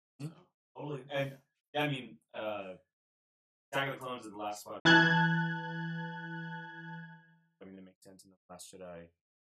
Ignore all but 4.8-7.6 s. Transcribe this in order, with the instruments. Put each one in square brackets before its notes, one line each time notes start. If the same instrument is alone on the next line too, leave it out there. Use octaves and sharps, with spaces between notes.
[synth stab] E3 A5 F#6 G#6